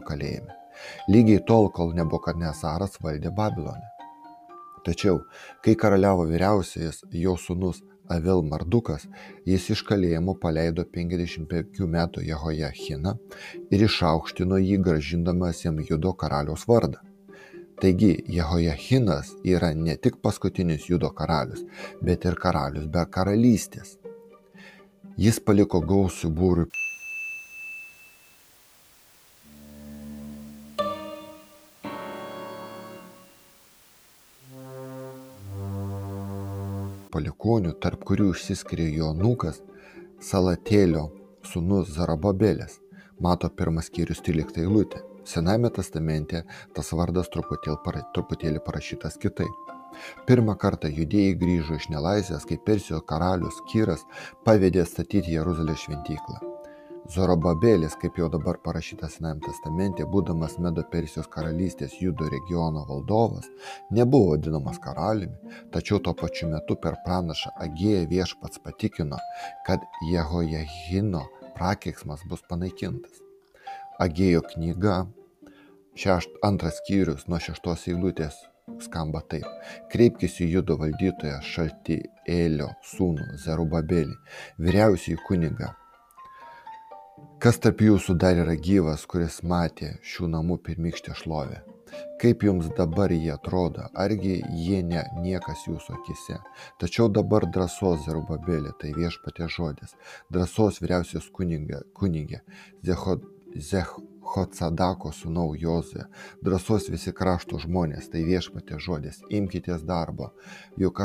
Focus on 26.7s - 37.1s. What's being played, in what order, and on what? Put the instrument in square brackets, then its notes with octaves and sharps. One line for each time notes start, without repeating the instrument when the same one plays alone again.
[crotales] E7
[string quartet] D2
[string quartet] D#4 [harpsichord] D5
[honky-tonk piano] C#2 [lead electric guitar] A2 F#3 [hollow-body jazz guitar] D4 [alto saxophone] C#5
[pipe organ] C3
G2